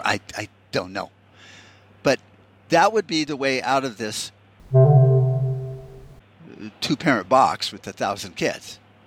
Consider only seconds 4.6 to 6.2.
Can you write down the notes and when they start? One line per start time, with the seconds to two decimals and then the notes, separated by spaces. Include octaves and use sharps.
4.73 C3
4.85 D3
4.96 C3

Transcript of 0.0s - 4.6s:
I, I don't know. But that would be the way out of this